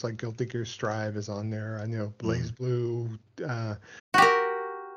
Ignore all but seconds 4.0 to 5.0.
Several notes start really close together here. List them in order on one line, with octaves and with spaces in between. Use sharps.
F#4 G4 A#4